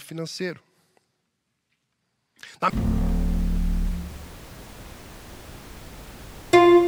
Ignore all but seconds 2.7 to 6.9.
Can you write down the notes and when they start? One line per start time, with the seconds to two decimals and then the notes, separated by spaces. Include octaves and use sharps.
2.73 D1 F3
6.53 F4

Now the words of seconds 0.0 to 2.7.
financeiro. Da